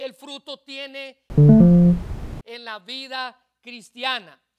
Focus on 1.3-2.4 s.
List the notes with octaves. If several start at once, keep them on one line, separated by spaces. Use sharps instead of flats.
D3
A3
F3